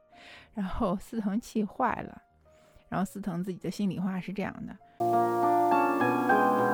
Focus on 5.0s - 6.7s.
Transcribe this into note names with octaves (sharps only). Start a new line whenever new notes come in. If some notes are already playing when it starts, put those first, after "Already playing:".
Already playing: A#2 F3 D4
A#3
D4
C#4 A5
B2 G#5
G#3 G5
B2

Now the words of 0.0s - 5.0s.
然后司藤气坏了，然后司藤自己的心里话是这样的，